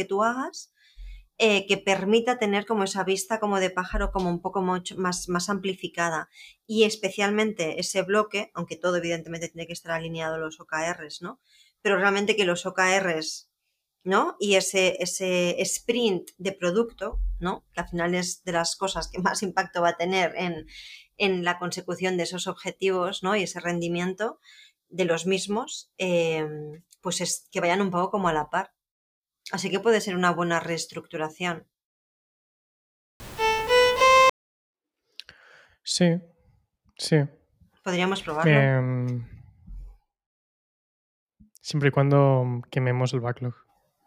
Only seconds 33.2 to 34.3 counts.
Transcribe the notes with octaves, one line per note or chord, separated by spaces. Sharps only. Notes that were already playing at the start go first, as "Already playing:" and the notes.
A4
B4
C5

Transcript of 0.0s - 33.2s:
que tú hagas, eh, que permita tener como esa vista como de pájaro como un poco mucho más, más amplificada y especialmente ese bloque, aunque todo evidentemente tiene que estar alineado a los OKRs, ¿no? Pero realmente que los OKRs, ¿no? Y ese, ese sprint de producto, ¿no? Que al final es de las cosas que más impacto va a tener en, en la consecución de esos objetivos, ¿no? Y ese rendimiento de los mismos, eh, pues es que vayan un poco como a la par. Así que puede ser una buena reestructuración.